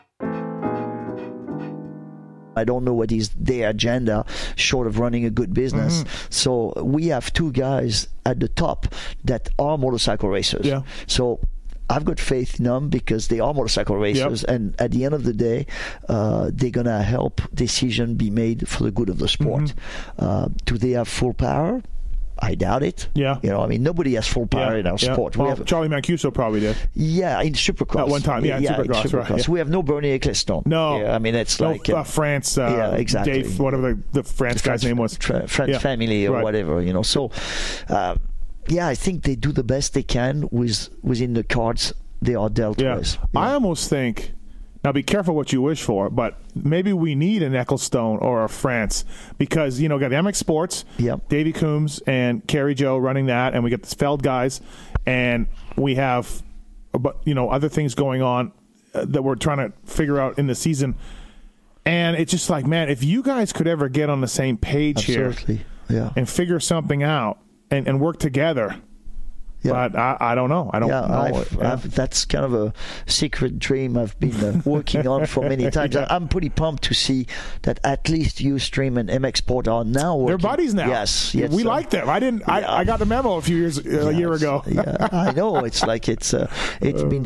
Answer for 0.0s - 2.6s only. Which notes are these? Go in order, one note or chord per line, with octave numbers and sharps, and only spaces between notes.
E3 A3 C4
A#2 F#3 B3 D#4 G#4
B2 G3 B3 D#4
D#3 G#3 B3 D4 F4